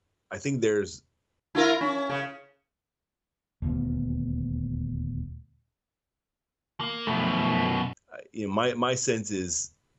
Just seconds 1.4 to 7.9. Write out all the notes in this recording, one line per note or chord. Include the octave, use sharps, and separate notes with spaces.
E4 F4 A#4
C#4
C#3
D#1 D2 B3
A#3
F#2 B2 F3 A3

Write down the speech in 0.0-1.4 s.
I think there's,